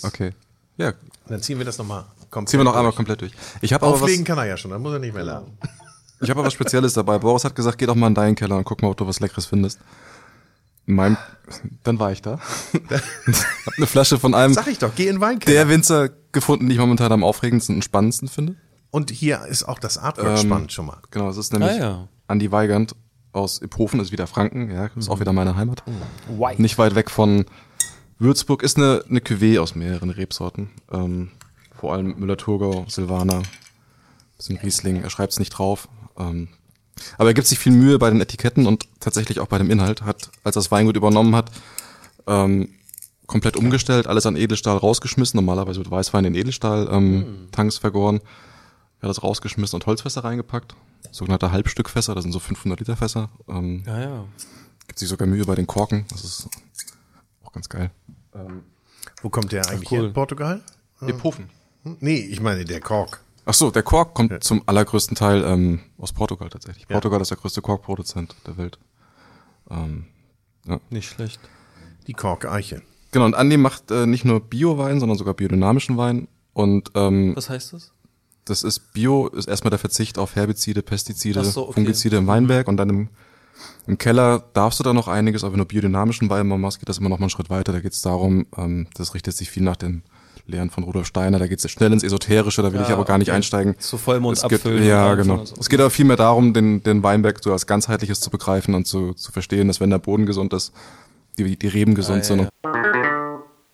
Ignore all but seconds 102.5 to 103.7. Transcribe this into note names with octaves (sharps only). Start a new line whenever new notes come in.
D#3
A#2
G#3
B2
D3